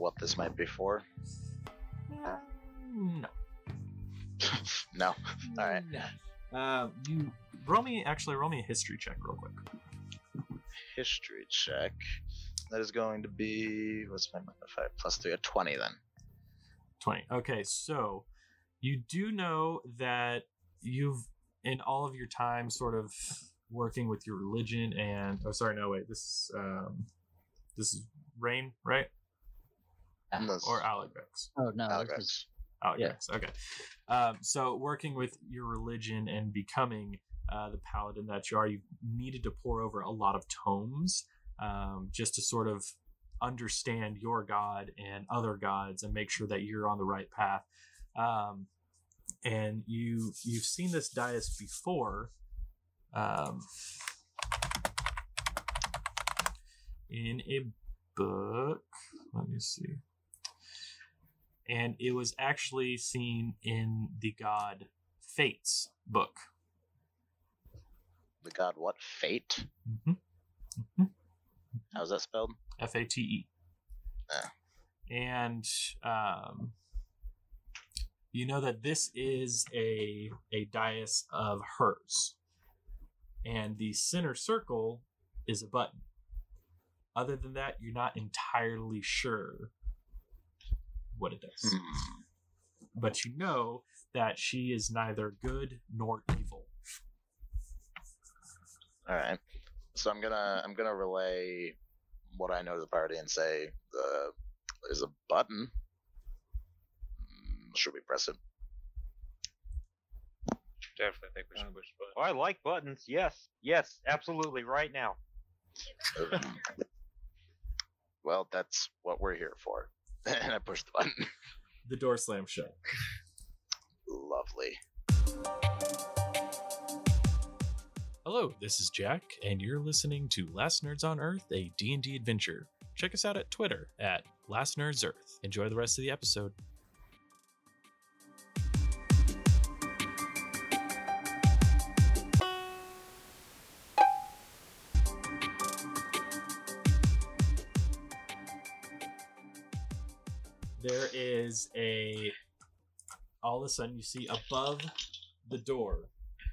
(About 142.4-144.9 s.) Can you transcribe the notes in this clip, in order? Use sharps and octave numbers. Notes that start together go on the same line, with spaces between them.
F#4
G5 G#5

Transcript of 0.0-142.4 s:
what this might be for? No. no. All right. No. Uh, you roll me actually roll me a history check real quick. History check. That is going to be what's my modifier? Plus three, a twenty then. 20. Okay, so you do know that you've, in all of your time, sort of working with your religion and. Oh, sorry, no, wait. This is, um, this is Rain, right? And those- Or Alex? Oh no, Alex. this was- Alex, okay. Um, so, working with your religion and becoming uh, the paladin that you are, you needed to pour over a lot of tomes um, just to sort of understand your god and other gods and make sure that you're on the right path. Um, and you you've seen this dais before. Um, in a book. Let me see. And it was actually seen in the god Fate's book. The god what? Fate? Mm-hmm. How's that spelled? F A T E. Ah. And um, you know that this is a a dais of hers, and the center circle is a button. Other than that, you're not entirely sure what it does, Hmm. but you know that she is neither good nor evil. All right. So I'm gonna I'm gonna relay what I know to the party and say the there's a button. Mm, Should we press it? Definitely think we should push the Oh, I like buttons. Yes, yes, absolutely, right now. well, that's what we're here for. and I push the button. The door slams shut. Lovely. Hello, this is Jack, and you're listening to Last Nerds on Earth, a D&D adventure. Check us out at Twitter at Last Nerds Earth. Enjoy the rest of the episode.